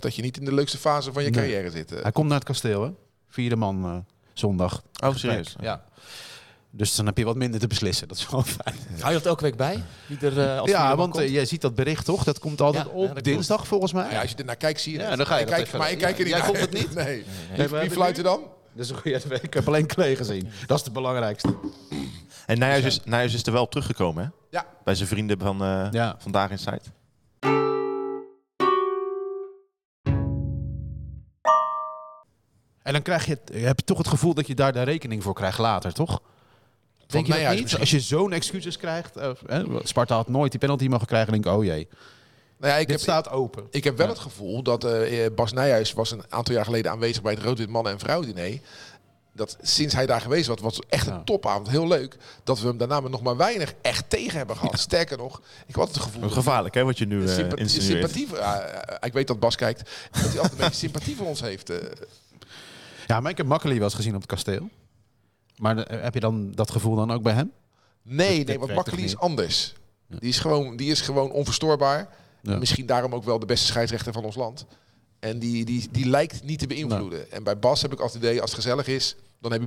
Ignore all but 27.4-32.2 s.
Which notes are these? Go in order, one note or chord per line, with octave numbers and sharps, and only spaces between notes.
C#3 G4 A4
F#4 G4
C#2 F#2 A2 C#3
D#5 E5 A#5 C6 D6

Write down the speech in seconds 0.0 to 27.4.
dat je niet in de leukste fase van je Nee. carrière zit. eh. Hij komt naar het kasteel, hè? Vierde man eh, zondag. Oh, serieus? Ja. Dus dan heb je wat minder te beslissen. Dat is wel fijn. Hou je dat elke week bij? Wie als Ja, want komt? jij ziet dat bericht toch? Dat komt altijd Ja, op dat dinsdag volgens mij. Ja, als je er naar kijkt, zie je Ja, het. dan ga je Ik dat kijk, even- Maar ik kijk er niet Jij naar. vond het niet? Nee. Nee, Wie, maar wie fluit er dan? Dus een goeie- ik heb alleen Klee gezien. Dat is het belangrijkste. En Nijhuis is, Nijhuis is er wel op teruggekomen, hè? Ja. Bij zijn vrienden van eh Ja. Vandaag in Site.